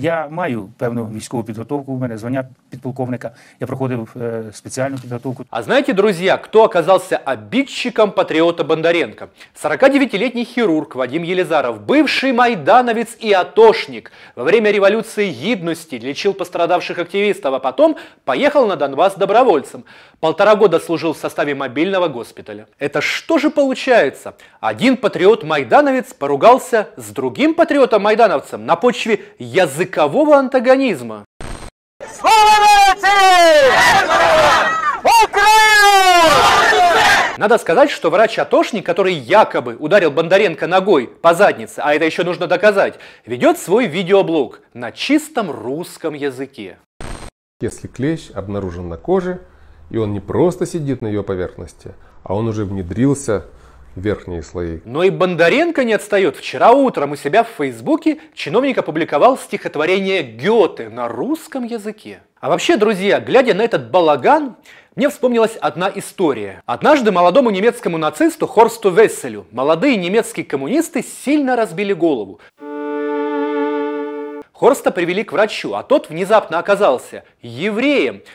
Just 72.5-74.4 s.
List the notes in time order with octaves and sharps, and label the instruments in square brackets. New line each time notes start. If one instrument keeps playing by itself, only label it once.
[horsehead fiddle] D4 A4